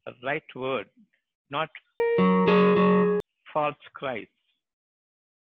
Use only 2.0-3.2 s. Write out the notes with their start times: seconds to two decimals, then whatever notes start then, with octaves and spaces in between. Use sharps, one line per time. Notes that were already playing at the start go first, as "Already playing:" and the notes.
Already playing: A#4
2.18 F#3
2.47 F#3 G#4
2.76 F#3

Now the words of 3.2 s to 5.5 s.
false cries.